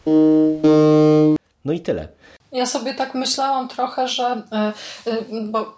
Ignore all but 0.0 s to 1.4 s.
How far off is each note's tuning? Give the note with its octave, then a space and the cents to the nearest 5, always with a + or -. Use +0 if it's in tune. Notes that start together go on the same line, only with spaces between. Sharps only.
D#3 +0
D#3 -30